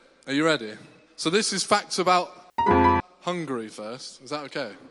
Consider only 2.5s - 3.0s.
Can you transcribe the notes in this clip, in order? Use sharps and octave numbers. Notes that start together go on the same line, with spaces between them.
A#5
F2 F3 G#3 B5
B5